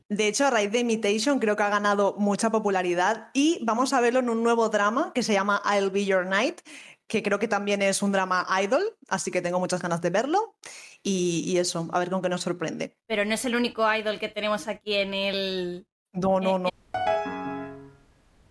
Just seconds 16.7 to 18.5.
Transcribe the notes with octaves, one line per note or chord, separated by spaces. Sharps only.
F#5
G#3 E5 G#5
F#2
C#3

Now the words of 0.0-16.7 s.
De hecho, a raíz de Imitation creo que ha ganado mucha popularidad y vamos a verlo en un nuevo drama que se llama I'll Be Your Night, que creo que también es un drama idol, así que tengo muchas ganas de verlo. Y, eso, a ver con qué nos sorprende. Pero no es el único idol que tenemos aquí en el, no, no, no.